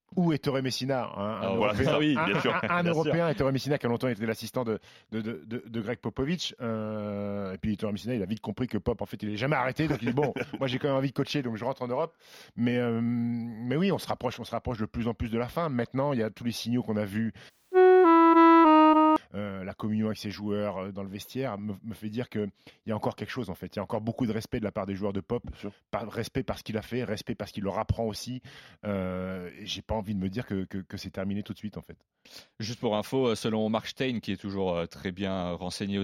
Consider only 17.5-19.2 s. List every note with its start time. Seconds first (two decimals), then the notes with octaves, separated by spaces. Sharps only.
17.74 F#4
18.04 E4
18.35 E4
18.65 D#4
18.94 D#4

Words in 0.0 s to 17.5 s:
ou Ettore Messina, hein, un, Ah, voilà, c'est ça, oui, un- bien un- sûr. un- un Bien sûr. Européen, Ettore Messina, qui a longtemps été l'assistant de, de, de, de, de Greg Popovich. Euh, et puis Ettore Messina, il a vite compris que Pop, en fait, il est jamais arrêté. Donc il dit bon, moi j'ai quand même envie de coacher, donc je rentre en Europe. Mais, euh, mais oui, on se rapproche, on se rapproche de plus en plus de la fin. Maintenant, il y a tous les signaux qu'on a vus,